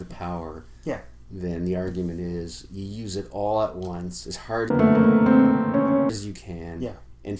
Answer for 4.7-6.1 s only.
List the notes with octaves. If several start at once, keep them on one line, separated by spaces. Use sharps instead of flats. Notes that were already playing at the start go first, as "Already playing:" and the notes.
Already playing: F#1 F2 D3 A#3 B3
A3
A#3
C4
C#4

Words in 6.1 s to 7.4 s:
as you can. Yeah. And